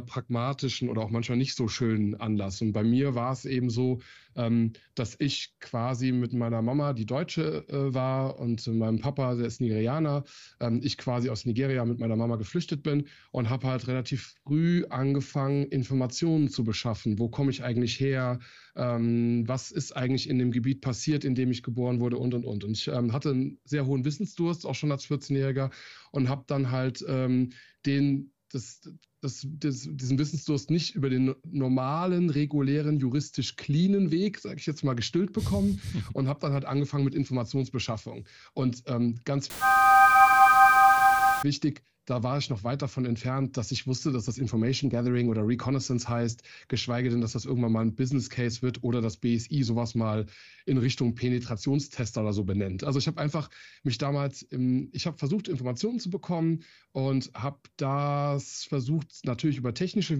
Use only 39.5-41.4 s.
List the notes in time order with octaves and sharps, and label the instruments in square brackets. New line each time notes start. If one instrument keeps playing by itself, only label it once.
[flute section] G5 C6 D#6 G6